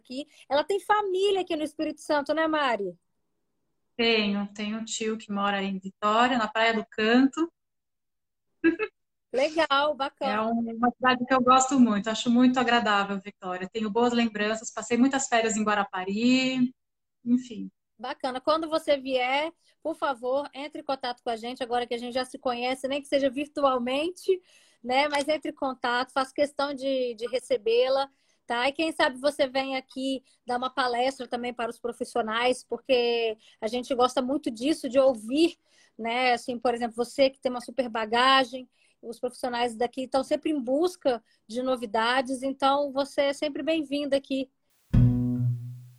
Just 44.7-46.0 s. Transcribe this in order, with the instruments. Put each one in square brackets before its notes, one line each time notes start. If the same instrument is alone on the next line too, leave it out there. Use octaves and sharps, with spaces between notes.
[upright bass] B2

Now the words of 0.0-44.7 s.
aqui. Ela tem família aqui no Espírito Santo, né, Mari? Tenho, tenho um tio que mora em Vitória, na Praia do Canto. Legal, bacana. É uma cidade que eu gosto muito, acho muito agradável, Vitória. Tenho boas lembranças, passei muitas férias em Guarapari, enfim. Bacana. Quando você vier, por favor, entre em contato com a gente, agora que a gente já se conhece, nem que seja virtualmente, né? Mas entre em contato, faço questão de, de recebê-la. Tá? E quem sabe você vem aqui dar uma palestra também para os profissionais, porque a gente gosta muito disso, de ouvir, né? Assim, por exemplo, você que tem uma super bagagem, os profissionais daqui estão sempre em busca de novidades, então você é sempre bem-vinda aqui,